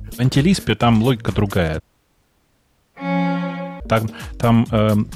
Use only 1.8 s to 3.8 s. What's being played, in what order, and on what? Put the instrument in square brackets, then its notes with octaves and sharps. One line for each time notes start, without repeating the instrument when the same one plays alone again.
[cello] F3 C#4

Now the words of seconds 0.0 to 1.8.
В антилиспе там логика другая.